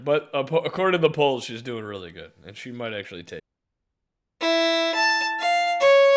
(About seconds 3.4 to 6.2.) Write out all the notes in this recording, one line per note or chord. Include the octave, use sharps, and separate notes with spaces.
E4
A5
F5
C#5